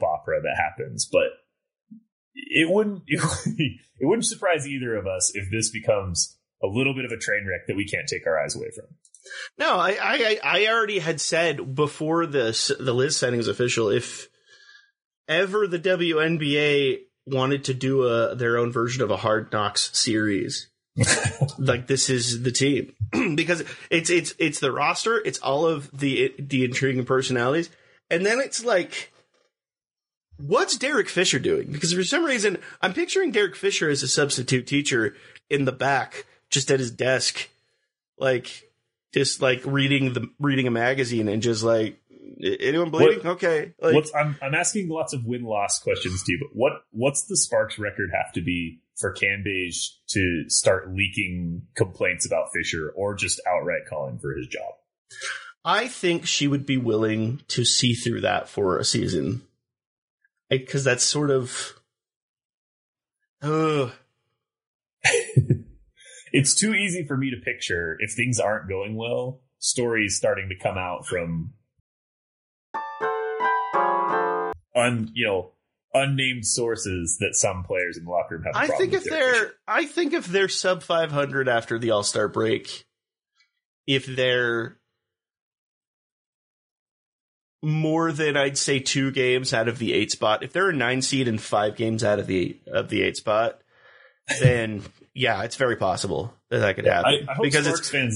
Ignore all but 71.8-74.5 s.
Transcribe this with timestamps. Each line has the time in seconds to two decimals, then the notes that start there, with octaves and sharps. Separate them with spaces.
72.74 A5 D6
73.01 A4 C5 F#5
73.40 G5 A#5 B5
73.73 F3 G3 G#4 C#5
74.09 F3 D4 A4 G5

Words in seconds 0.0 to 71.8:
opera that happens, but it wouldn't, it, wouldn't surprise either of us if this becomes a little bit of a train wreck that we can't take our eyes away from. No, I, I, I already had said before this, the Liz signing was official, if ever the WNBA wanted to do a, their own version of a Hard Knocks series, like this is the team because it's, it's, it's the roster. It's all of the, the intriguing personalities. And then it's like, what's Derek Fisher doing? Because for some reason, I'm picturing Derek Fisher as a substitute teacher in the back, just at his desk, like just like reading the reading a magazine and just like anyone bleeding? What- okay, like, I'm, I'm asking lots of win loss questions to you, but what, what's the Sparks record have to be for Cambage to start leaking complaints about Fisher or just outright calling for his job? I think she would be willing to see through that for a season, because that's sort of. Uh, it's too easy for me to picture if things aren't going well stories starting to come out from